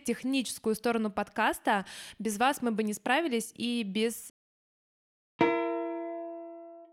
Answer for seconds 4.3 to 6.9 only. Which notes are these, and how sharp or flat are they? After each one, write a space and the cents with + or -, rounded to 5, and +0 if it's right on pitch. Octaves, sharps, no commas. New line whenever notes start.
E4 +35 A#4 +0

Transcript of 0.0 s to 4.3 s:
техническую сторону подкаста. Без вас мы бы не справились, и без